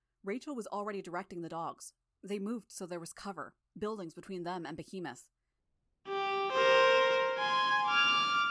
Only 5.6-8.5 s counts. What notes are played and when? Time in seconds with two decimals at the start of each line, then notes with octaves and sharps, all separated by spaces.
6.08 G4
6.53 A#4 C5
7.38 G#5 C6
7.87 D6 F6